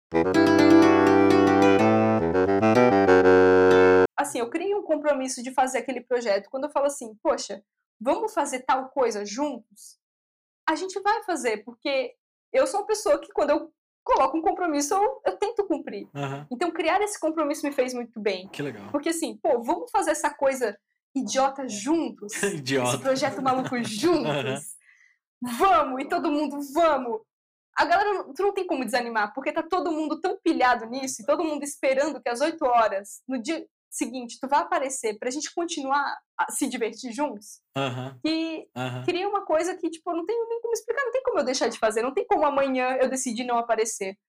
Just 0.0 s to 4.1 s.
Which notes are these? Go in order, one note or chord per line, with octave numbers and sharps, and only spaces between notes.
E2
F#2
G2 E4
E4
D4
E4
F#4
G4
F#4
G4
B4
A2 A4
E2
F#2
G2
A2
B2 G4
G2
F#2
F#2
A4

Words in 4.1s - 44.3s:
Assim, eu criei um compromisso de fazer aquele projeto. Quando eu falo assim, poxa, vamos fazer tal coisa juntos, a gente vai fazer, porque eu sou uma pessoa que quando eu coloco um compromisso, eu, eu tento cumprir. Aham. Então, criar esse compromisso me fez muito bem. Que legal. Porque assim, pô, vamos fazer essa coisa idiota juntos? Esse Idiota. projeto maluco juntos? Vamos! E todo mundo, vamos! A galera, tu não tem como desanimar, porque tá todo mundo tão pilhado nisso, e todo mundo esperando que às 8 horas, no dia seguinte, tu vai aparecer pra gente continuar a se divertir juntos. Aham. E Aham. queria uma coisa que, tipo, eu não tenho nem como explicar, não tem como eu deixar de fazer, não tem como amanhã eu decidir não aparecer.